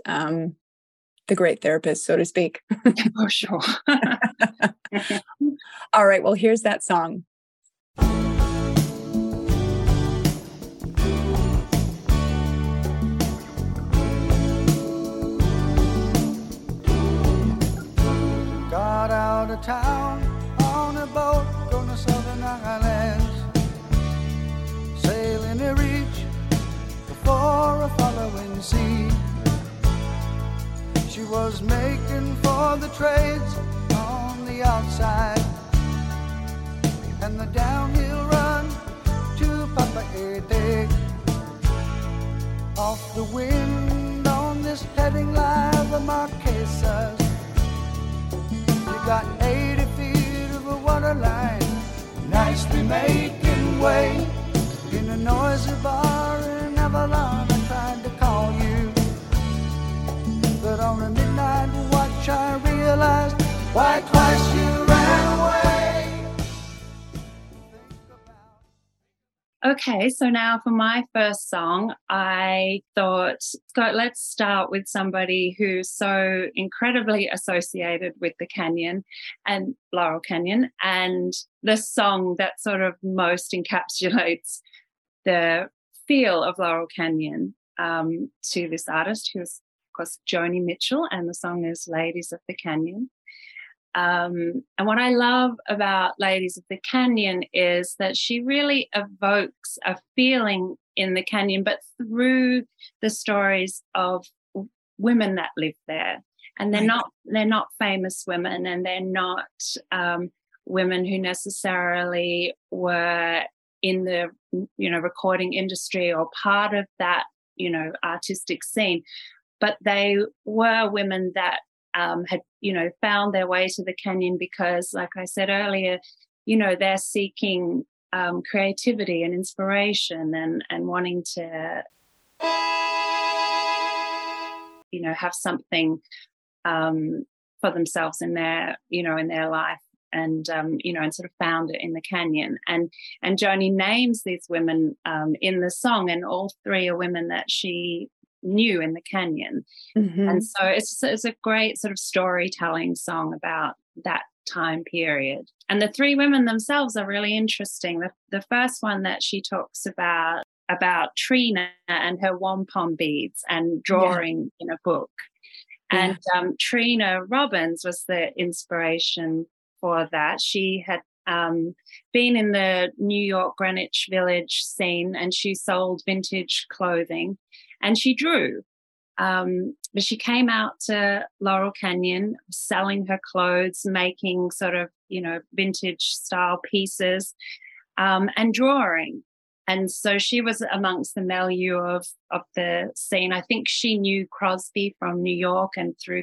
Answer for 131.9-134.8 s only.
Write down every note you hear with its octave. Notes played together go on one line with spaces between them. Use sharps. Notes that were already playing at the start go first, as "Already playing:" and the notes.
E4 G#4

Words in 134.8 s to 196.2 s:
you know have something um, for themselves in their you know in their life and um, you know and sort of found it in the canyon and and Joni names these women um, in the song and all three are women that she knew in the canyon mm-hmm. and so it's it's a great sort of storytelling song about that time period and the three women themselves are really interesting the, the first one that she talks about about Trina and her wampum beads and drawing yeah. in a book. Yeah. And um, Trina Robbins was the inspiration for that. She had um, been in the New York Greenwich Village scene and she sold vintage clothing and she drew. Um, but she came out to Laurel Canyon selling her clothes, making sort of, you know, vintage style pieces um, and drawing. And so she was amongst the milieu of, of the scene. I think she knew Crosby from New York, and through